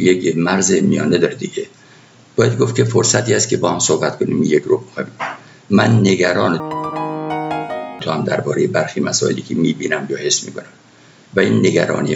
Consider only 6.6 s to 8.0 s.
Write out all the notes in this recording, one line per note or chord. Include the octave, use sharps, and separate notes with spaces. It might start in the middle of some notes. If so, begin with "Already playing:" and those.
Already playing: D#3 A#5 D6
B5
D6
D#3 G#5 B5
F#5 A#5
F5 G#5
D#5 F#5